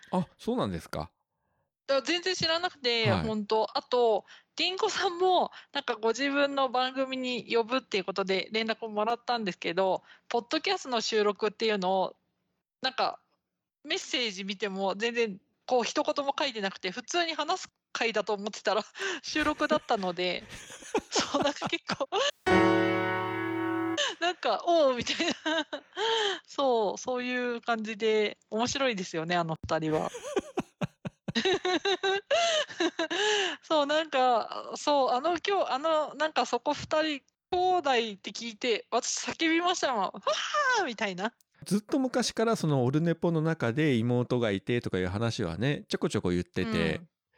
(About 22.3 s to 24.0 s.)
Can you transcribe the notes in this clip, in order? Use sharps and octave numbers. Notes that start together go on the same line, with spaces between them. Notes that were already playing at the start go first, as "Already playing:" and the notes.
A2 F#3 F#4